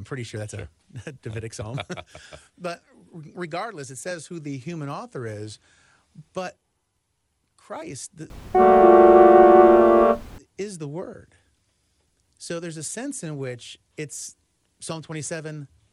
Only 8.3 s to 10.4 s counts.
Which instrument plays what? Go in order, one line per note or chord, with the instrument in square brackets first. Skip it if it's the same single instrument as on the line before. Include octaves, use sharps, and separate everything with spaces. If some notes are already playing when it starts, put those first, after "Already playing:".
[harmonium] G3 A3 A#3 [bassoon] F#4
[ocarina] F4